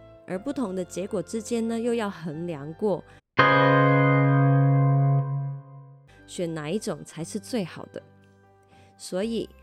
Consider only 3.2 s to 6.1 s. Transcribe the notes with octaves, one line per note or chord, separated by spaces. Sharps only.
C#3 B4 C5 D#5 G#5